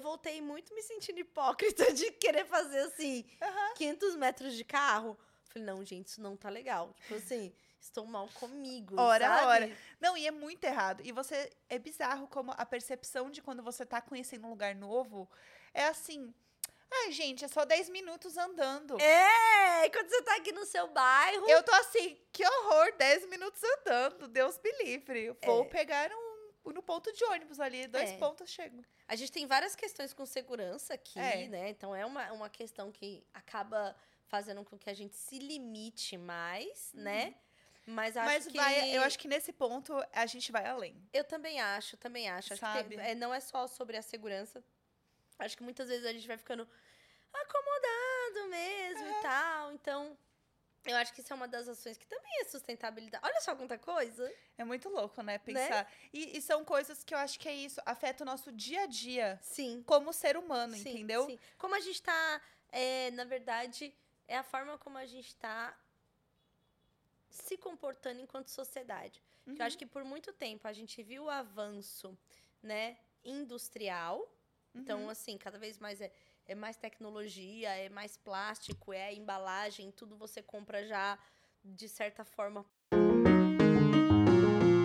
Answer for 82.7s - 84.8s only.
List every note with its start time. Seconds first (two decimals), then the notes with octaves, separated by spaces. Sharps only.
82.92 F3 G#3
83.09 A#3
83.25 F#3 D#4
83.59 D#3 G#3
83.76 D3
83.93 D#4
84.10 G#2
84.26 A#2 F#3
84.43 G#3
84.60 A#2 F3